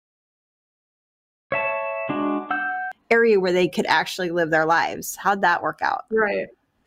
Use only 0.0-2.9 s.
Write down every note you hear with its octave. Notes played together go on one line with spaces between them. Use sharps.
C#5 E5 A5
G#3 D4 F#4
F#5 E6 G6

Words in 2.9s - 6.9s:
area where they could actually live their lives? How'd that work out? Right.